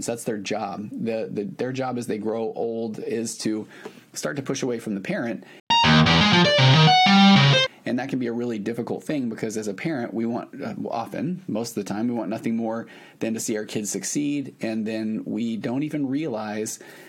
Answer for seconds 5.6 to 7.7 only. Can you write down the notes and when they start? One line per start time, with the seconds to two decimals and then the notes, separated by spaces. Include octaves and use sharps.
5.71 A#5
5.84 D#2
6.06 E2
6.21 G#3
6.33 F3
6.45 D5
6.58 C3
6.75 D#3
6.87 F#5
7.06 G3
7.36 C#3
7.53 C5